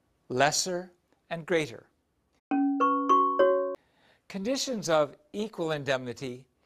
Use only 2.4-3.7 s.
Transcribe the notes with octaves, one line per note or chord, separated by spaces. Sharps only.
C#4
B4 C#6
F#4 C#6
F#4 C#5